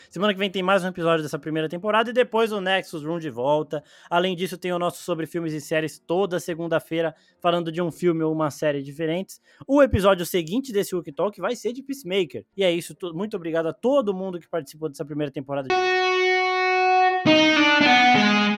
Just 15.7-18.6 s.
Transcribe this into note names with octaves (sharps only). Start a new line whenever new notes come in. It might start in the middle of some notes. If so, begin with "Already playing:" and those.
Already playing: F#4
D#4
D4
D4
B3
G#3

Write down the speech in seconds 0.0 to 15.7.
Semana que vem tem mais um episódio dessa primeira temporada e depois o Nexus Room de volta. Além disso, tem o nosso sobre filmes e séries toda segunda-feira, falando de um filme ou uma série diferentes. O episódio seguinte desse Walk Talk vai ser de Peacemaker. E é isso. Muito obrigado a todo mundo que participou dessa primeira temporada